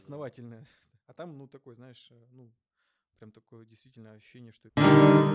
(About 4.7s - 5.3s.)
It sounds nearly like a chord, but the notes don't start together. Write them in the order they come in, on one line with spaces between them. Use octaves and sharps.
D3 D#3 G3